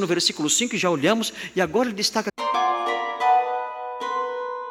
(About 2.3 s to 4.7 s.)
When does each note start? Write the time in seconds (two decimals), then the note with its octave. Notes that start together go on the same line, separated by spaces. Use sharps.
2.38 C5 D5 A#5 C6
2.54 F4 F#5 G#5 D6
2.86 A#4 D5 A#5 B5
3.20 B4 D#5 F#5 A5
4.00 A#4 B4 C6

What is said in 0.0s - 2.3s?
no versículo 5, já olhamos, e agora ele destaca